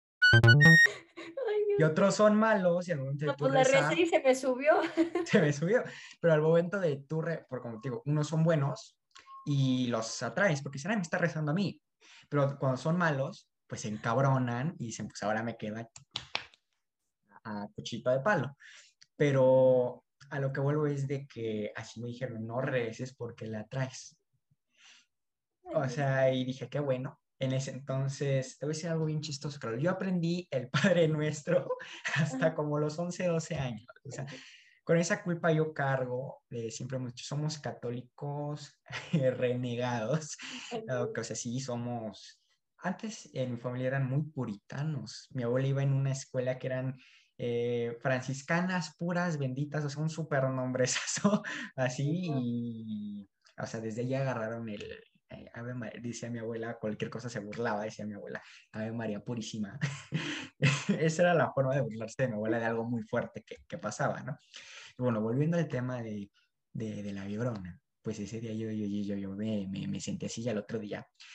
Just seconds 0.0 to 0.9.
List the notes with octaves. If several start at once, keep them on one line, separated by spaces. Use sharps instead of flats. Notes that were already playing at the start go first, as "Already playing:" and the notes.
F#6
A#2 G6
A#2 F#6
D3
E3 A#6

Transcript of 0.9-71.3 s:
Ay. Y otros son malos y al momento de No, tú pues la rezar, recé y se me subió. se me subió. Pero al momento de tú, re- por como te digo, unos son buenos y los atraes porque dicen, ay, me está rezando a mí. Pero cuando son malos, pues se encabronan y dicen, pues ahora me queda a cuchito de palo. Pero a lo que vuelvo es de que así me dijeron, no reces porque la traes. O sea, y dije, qué bueno. En ese entonces, te voy a decir algo bien chistoso, claro. Yo aprendí el Padre Nuestro hasta como los 11, 12 años. O sea, con esa culpa yo cargo, siempre hemos dicho, somos católicos renegados. O sea, sí, somos... Antes en mi familia eran muy puritanos. Mi abuela iba en una escuela que eran eh, franciscanas puras, benditas, o sea, un súper nombre así, y, o sea, desde ahí agarraron el, eh, Ave María, decía mi abuela, cualquier cosa se burlaba, decía mi abuela, Ave María Purísima. Esa era la forma de burlarse de mi abuela de algo muy fuerte que, que pasaba, ¿no? Bueno, volviendo al tema de, de, la vibrona, pues ese día yo, yo, yo, yo, me, me, me, senté así y al otro día,